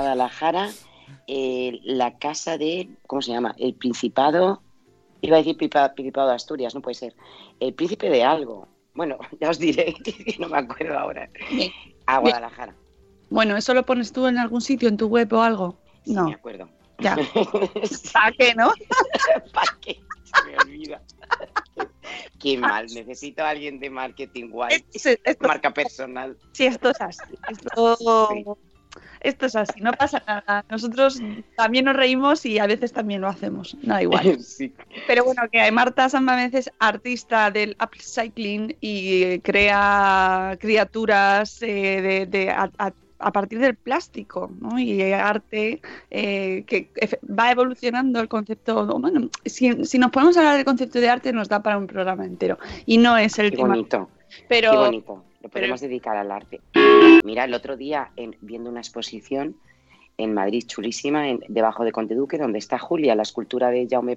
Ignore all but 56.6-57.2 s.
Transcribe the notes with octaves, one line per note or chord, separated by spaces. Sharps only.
F4 G#4
E4 G4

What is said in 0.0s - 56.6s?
Guadalajara, eh, la casa de, ¿cómo se llama? El Principado, iba a decir Principa- Principado de Asturias, no puede ser. El Príncipe de algo. Bueno, ya os diré, que no me acuerdo ahora. Bien. A Guadalajara, Bueno, ¿eso lo pones tú en algún sitio, en tu web o algo? sí No, me acuerdo. ya. ¿Para qué, no? ¿Para qué? Se me olvida. Qué mal, necesito a alguien de marketing guay, esto- marca personal. sí, esto es así. Esto, Sí. Esto es así, no pasa nada. Nosotros también nos reímos y a veces también lo hacemos. No da igual. Sí. Pero bueno, que Marta Sanmamez es artista del upcycling y crea criaturas eh, de, de- a, a- a partir del plástico, ¿no? Y arte eh, que va evolucionando el concepto. Bueno, si, si nos podemos hablar del concepto de arte, nos da para un programa entero. Y no es el Qué tema. bonito. Pero Qué bonito. Lo pero- podemos dedicar al arte.